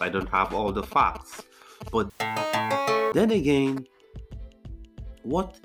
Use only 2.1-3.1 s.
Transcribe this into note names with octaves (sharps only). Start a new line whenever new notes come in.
A2
D#4
A2
C#4
A3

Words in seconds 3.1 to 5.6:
then again, what